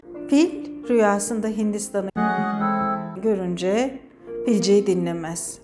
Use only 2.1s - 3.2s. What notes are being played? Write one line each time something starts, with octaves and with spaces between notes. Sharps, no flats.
F#3 A3 C#4 G#4 D#5 F#5
E3 G#3
E3 C4 E4 A4
E3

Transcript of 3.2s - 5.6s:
görünce bilceyi dinlemez,